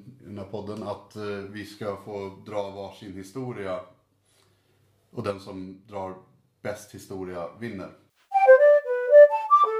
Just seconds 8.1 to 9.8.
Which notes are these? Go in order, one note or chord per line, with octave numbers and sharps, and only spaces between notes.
G5
C5
D5
B4
D5
A5
D6
A4